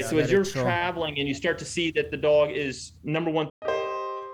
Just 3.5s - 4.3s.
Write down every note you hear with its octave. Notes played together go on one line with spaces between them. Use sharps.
G4 C5 D#5